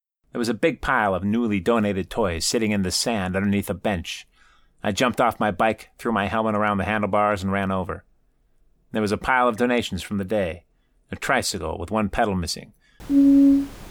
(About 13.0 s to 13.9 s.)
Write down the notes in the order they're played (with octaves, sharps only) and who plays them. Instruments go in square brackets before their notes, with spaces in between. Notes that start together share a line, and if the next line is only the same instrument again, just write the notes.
[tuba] C#4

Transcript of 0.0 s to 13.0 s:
There was a big pile of newly donated toys sitting in the sand underneath a bench. I jumped off my bike, threw my helmet around the handlebars, and ran over. There was a pile of donations from the day a tricycle with one pedal missing,